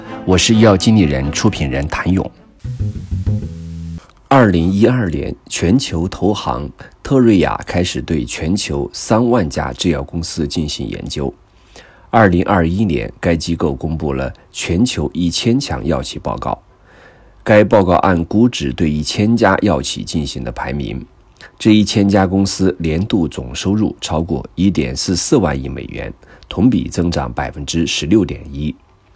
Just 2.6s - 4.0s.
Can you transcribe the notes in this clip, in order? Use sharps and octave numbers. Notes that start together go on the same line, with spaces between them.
B2
G#2
F#2
F#2
G#2
E2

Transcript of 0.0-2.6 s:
我是医药经理人、出品人谭勇。